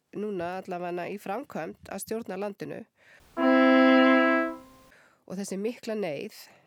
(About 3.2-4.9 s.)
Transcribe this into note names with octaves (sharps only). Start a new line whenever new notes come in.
C4 E4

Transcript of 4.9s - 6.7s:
og þessi mikla neyð